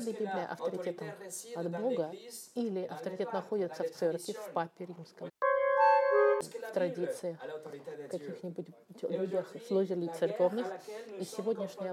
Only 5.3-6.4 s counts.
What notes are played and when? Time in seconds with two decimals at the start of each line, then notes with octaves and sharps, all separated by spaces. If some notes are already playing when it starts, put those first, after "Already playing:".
5.42 C5 C#5
5.78 A5
6.12 G#4